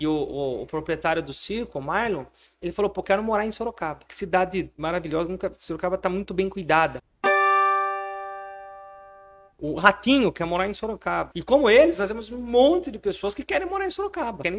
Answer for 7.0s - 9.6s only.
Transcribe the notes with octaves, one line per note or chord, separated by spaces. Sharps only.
G4 D5